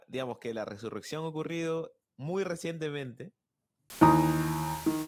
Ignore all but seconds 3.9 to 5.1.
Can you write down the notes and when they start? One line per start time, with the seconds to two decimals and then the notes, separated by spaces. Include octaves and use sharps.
4.01 D#2 D#3 E3 A#5 D#6
4.86 D#3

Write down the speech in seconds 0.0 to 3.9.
digamos, que la resurrección ha ocurrido muy recientemente,